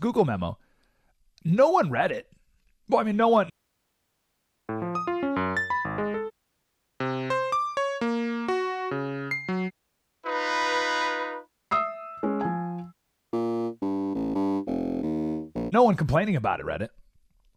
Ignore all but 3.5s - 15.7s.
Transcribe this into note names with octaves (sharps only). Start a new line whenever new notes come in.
A2
F3
D#6
F4
C#4
F#2
A6
B5
G#1
G#3
A4
C3
C5
D6
C#5
A#3
F#4
C#3
C7
F#3
D#4 F4 B4
E5 D#6 E6 C7
G#3 C#4
F3 G#5
A#2
G2
A1
G2
F1
D#2
A#1